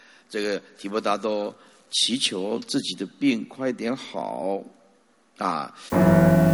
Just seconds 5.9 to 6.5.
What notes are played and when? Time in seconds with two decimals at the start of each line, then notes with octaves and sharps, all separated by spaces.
5.92 G1 F#2 E3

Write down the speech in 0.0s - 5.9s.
这个提婆达多祈求自己的病快点好。啊，